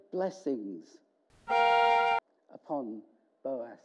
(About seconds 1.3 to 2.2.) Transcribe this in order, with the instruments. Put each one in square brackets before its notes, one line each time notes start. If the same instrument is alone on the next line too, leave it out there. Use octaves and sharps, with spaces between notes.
[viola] A#4 F5 [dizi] G5